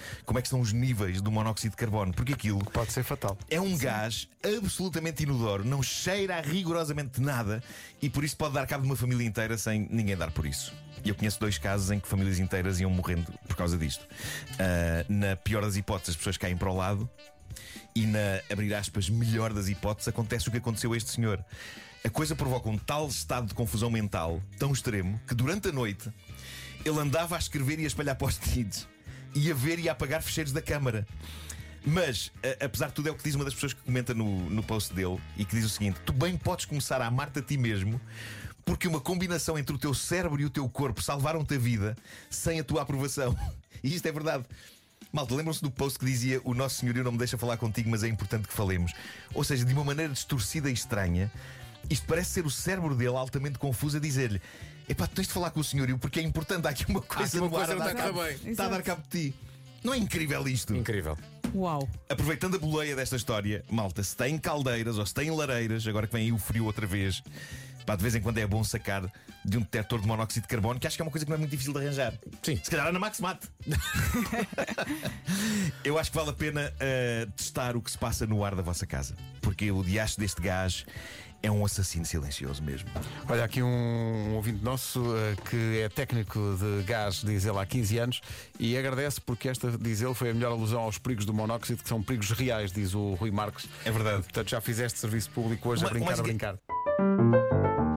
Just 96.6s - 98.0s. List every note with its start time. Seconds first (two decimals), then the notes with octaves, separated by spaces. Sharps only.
96.69 B5
96.86 D5
96.99 G3
97.18 A#2
97.33 C5
97.51 G1
97.64 A4
97.78 D#2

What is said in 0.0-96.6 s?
como é que estão os níveis do monóxido de carbono. Porque aquilo Pode ser fatal. é um gás absolutamente inodoro, não cheira a rigorosamente nada e por isso pode dar cabo de uma família inteira sem ninguém dar por isso. E eu conheço dois casos em que famílias inteiras iam morrendo por causa disto. Ah, na pior das hipóteses, as pessoas caem para o lado. E na, abrir aspas, melhor das hipóteses, acontece o que aconteceu a este senhor. A coisa provoca um tal estado de confusão mental, tão extremo, que durante a noite ele andava a escrever e a espalhar post-its, e a ver e a apagar fecheiros da câmara. Mas, a- apesar de tudo, é o que diz uma das pessoas que comenta no, no post dele e que diz o seguinte: Tu bem podes começar a amar-te a ti mesmo, porque uma combinação entre o teu cérebro e o teu corpo salvaram-te a vida sem a tua aprovação. E isto é verdade. Malta, lembram-se do post que dizia O Nosso Senhorio não me deixa falar contigo, mas é importante que falemos. Ou seja, de uma maneira distorcida e estranha, isto parece ser o cérebro dele altamente confuso a dizer-lhe: Epá, tu tens de falar com o Senhorio porque é importante, há aqui uma coisa uma no ar coisa a está a bem. Está a dar cabo de ti. Não é incrível isto? Incrível. Uau. Aproveitando a boleia desta história, malta, se tem caldeiras ou se tem lareiras, agora que vem aí o frio outra vez, pá, de vez em quando é bom sacar de um detector de monóxido de carbono, que acho que é uma coisa que não é muito difícil de arranjar. Sim. Se calhar na Max Mate. Eu acho que vale a pena uh, testar o que se passa no ar da vossa casa, porque o diacho deste gás é um assassino silencioso mesmo. Olha, aqui um ouvinte nosso eh, que é técnico de gás, diz ele, há 15 anos, e agradece porque esta, diz ele, foi a melhor alusão aos perigos do monóxido, que são perigos reais, diz o Rui Marques. É verdade. Portanto, já fizeste serviço público hoje a brincar, a brincar.